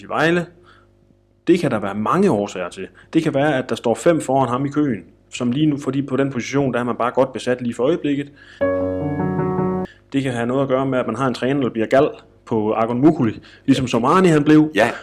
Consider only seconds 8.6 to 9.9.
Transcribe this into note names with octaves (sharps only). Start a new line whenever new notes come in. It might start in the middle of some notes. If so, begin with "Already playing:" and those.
F#2 C#5
F#2
D3
F#3
F#3
F#3